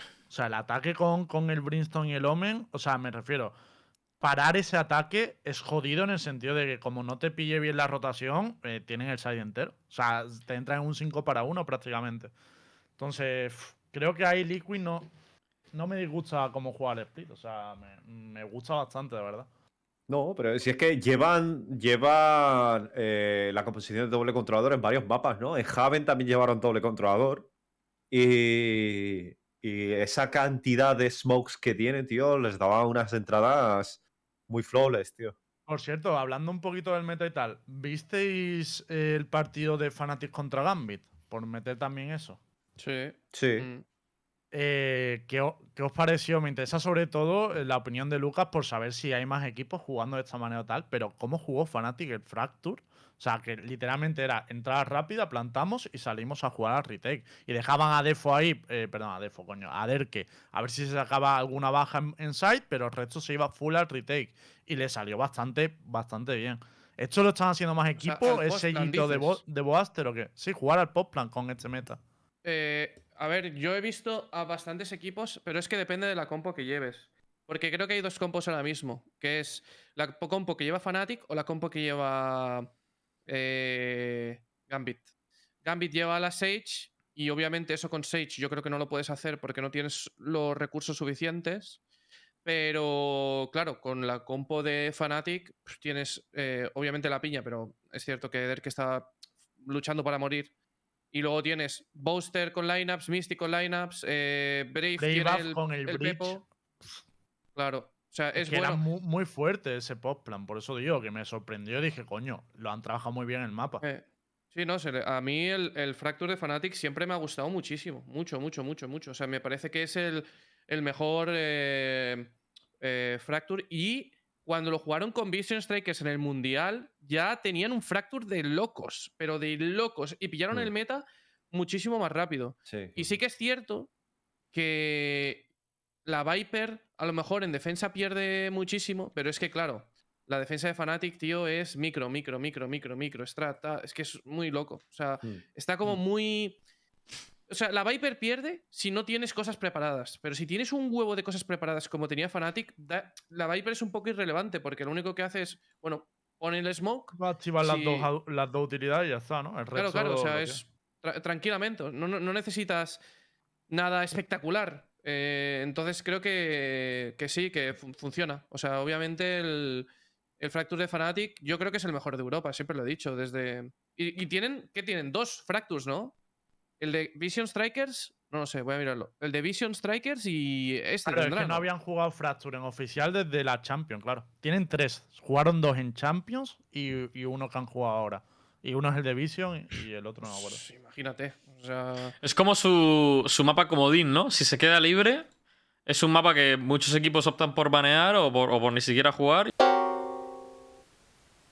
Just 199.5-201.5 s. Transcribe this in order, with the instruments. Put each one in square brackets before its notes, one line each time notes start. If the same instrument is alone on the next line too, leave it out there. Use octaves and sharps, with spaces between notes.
[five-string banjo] C4 F#4 G4 A#4 C#5